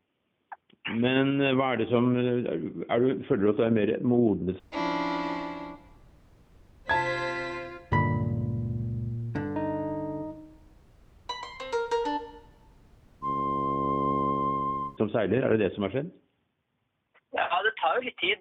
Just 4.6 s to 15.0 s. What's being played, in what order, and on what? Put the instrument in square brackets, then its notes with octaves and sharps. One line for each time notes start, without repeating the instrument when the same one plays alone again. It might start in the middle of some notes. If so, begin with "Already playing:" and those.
[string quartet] F3 C#4 D4 E4
[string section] C3 C5 B6 [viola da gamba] F4 [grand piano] A5 G#6
[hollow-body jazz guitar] C#2 B5 [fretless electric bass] G2 D3 D#3 [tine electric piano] A#2
[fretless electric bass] G2 [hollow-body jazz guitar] D3
[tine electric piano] D#4
[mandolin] B5
C6
C4
A#4
A#4
D4
[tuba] C#2 [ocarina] C6